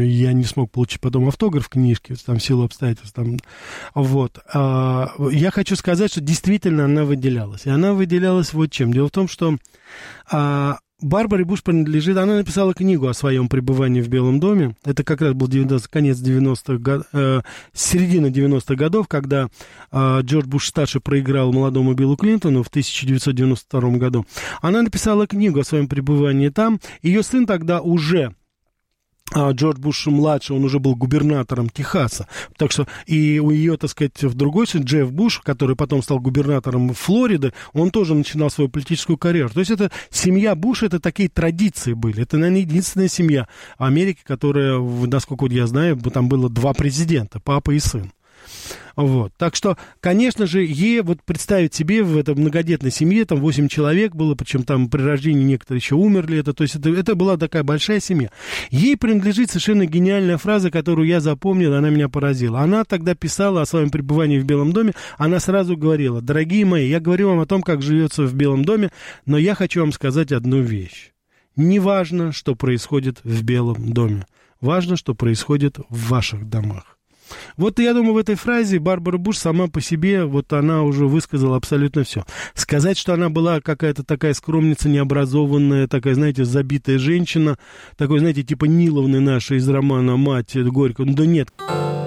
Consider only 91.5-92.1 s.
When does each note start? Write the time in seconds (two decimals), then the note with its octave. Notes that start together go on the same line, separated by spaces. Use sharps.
91.59 G4
91.68 G2 D3 F3 F4 A4